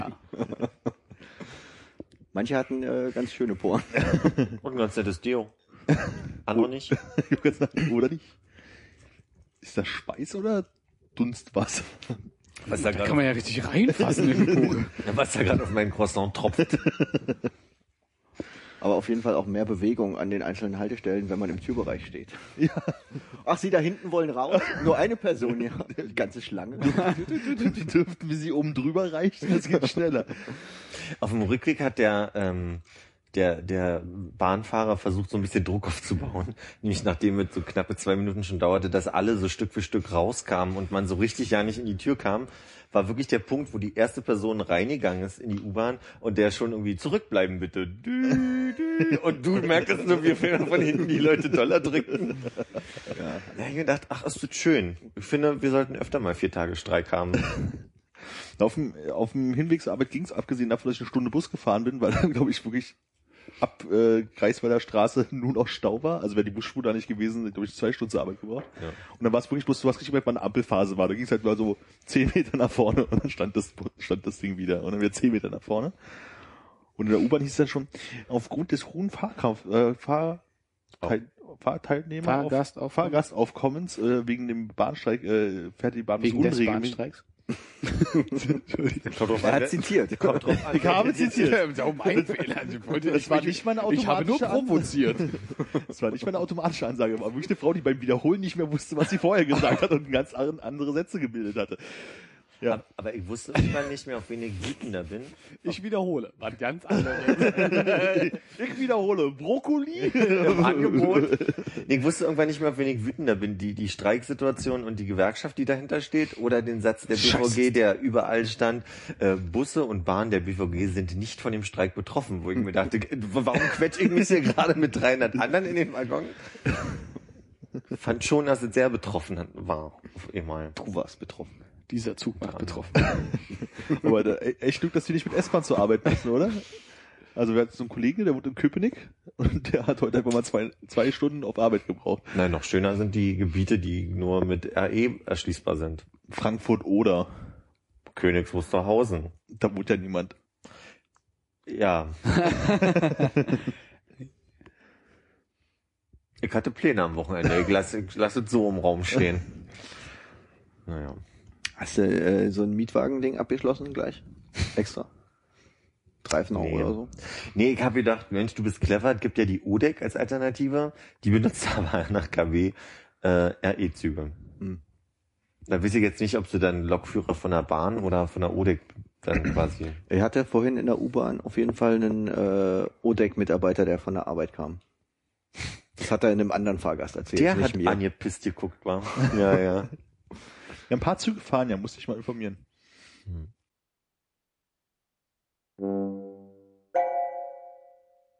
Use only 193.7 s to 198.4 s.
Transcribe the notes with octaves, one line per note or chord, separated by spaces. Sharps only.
G2
C5 C#5 F5 G#5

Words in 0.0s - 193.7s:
ja. Manche hatten äh, ganz schöne Poren. Und ein ganz nettes Deo. Andere nicht? Ich hab gesagt, oder nicht? Ist das Speis oder Dunstwasser? Was da Da kann man ja richtig reinfassen in die Pore. was da gerade auf meinen Croissant tropft. Aber auf jeden Fall auch mehr Bewegung an den einzelnen Haltestellen, wenn man im Türbereich steht. Ja. Ach, Sie da hinten wollen raus? Nur eine Person, ja. Die ganze Schlange. Die dürften, wie sie oben drüber reichen, das geht schneller. Auf dem Rückweg hat der, ähm, der, der Bahnfahrer versucht, so ein bisschen Druck aufzubauen. Nämlich nachdem es so knappe zwei Minuten schon dauerte, dass alle so Stück für Stück rauskamen und man so richtig ja nicht in die Tür kam, war wirklich der Punkt, wo die erste Person reingegangen ist in die U-Bahn und der schon irgendwie zurückbleiben bitte. Dü, dü. Und du merkst nur, wie viel von hinten die Leute Dollar drücken. Ja. Da hab ich gedacht, ach, ist das schön. Ich finde, wir sollten öfter mal vier Tage Streik haben. Auf dem, auf dem Hinweg zur Arbeit ging es, abgesehen davon, dass ich eine Stunde Bus gefahren bin, weil dann, glaube ich, wirklich ab äh, Greifswalder Straße nur noch Stau war. Also wäre die Busspur da nicht gewesen, glaube ich, zwei Stunden zur Arbeit gebraucht. Ja. Und dann war es wirklich bloß, du hast richtig gemerkt, wann eine Ampelphase war. Da ging es halt mal so zehn Meter nach vorne und dann stand das, stand das Ding wieder. Und dann wieder zehn Meter nach vorne. Und in der U-Bahn hieß es dann schon, aufgrund des hohen Fahrkampf, äh, Fahr, Teil, Fahrteilnehmer, Fahrgastaufkommens. auf, Fahrgastaufkommens äh, wegen dem Bahnstreik äh, fährt die Bahn Wegen des unregelmäßig. Bahnstreiks. Drauf Er hat zitiert. kommt drauf an, Ich habe zitiert. Ja, mein Fehler. Ich, wollte, Das war nicht meine ich habe nur automatische provoziert. Das war nicht meine automatische Ansage, aber wirklich eine Frau, die beim Wiederholen nicht mehr wusste, was sie vorher gesagt hat und ganz andere Sätze gebildet hatte. Ja. Aber ich wusste irgendwann nicht mehr, auf wen ich wütender bin. Ich wiederhole. War ganz anders. Ich wiederhole, Brokkoli. Im Angebot. Ich wusste irgendwann nicht mehr, auf wen ich wütender bin. Die, die Streiksituation und die Gewerkschaft, die dahinter steht, oder den Satz der BVG, der überall stand, äh, Busse und Bahn der BVG sind nicht von dem Streik betroffen, wo ich mir dachte, warum quetsch ich mich hier gerade mit 300 anderen in den Waggon? Fand schon, dass es sehr betroffen war, auf einmal. Du warst betroffen. Dieser Zug macht betroffen. Aber da, e- echt Glück, dass die nicht mit S-Bahn zur Arbeit müssen, oder? Also wir hatten so einen Kollegen, der wohnt in Köpenick und der hat heute einfach mal zwei, zwei Stunden auf Arbeit gebraucht. Nein, noch schöner sind die Gebiete, die nur mit RE erschließbar sind. Frankfurt oder. Königs Wusterhausen. Da wohnt ja niemand. Ja. ich hatte Pläne am Wochenende. Ich lasse, ich lasse es so im Raum stehen. Naja. Hast du äh, so ein Mietwagen-Ding abgeschlossen gleich? Extra? Dreifenau Nee. oder so? Nee, ich habe gedacht, Mensch, du bist clever. Es gibt ja die ODEC als Alternative. Die benutzt aber nach KW äh, RE-Züge. Hm. Da weiß ich jetzt nicht, ob du dann Lokführer von der Bahn oder von der ODEC dann quasi. Ich hatte vorhin in der U-Bahn auf jeden Fall einen äh, ODEC-Mitarbeiter, der von der Arbeit kam. Das hat er in einem anderen Fahrgast erzählt, Der nicht hat mir. angepisst geguckt, war. Ja, ja. Ja, ein paar Züge fahren ja, musste ich mal informieren.